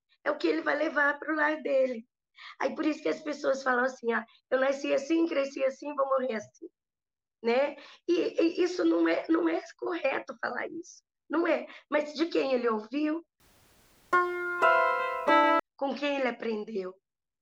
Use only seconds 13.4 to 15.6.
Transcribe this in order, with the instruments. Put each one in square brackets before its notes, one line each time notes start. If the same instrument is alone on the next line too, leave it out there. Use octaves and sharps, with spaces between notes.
[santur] F4
[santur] B4 E5 F5 [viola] C5
[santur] D4 [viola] E4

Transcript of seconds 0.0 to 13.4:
é o que ele vai levar para o lar dele. Aí por isso que as pessoas falam assim, ah, eu nasci assim, cresci assim, vou morrer assim, né? E, e, isso não é, não é correto falar isso, não é. Mas de quem ele ouviu,